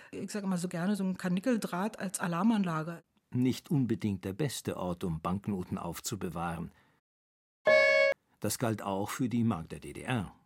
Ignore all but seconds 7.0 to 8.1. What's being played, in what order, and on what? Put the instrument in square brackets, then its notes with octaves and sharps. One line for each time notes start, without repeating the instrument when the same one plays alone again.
[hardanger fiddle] C#5 [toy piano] D#5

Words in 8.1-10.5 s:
Das galt auch für die Mark der DDR.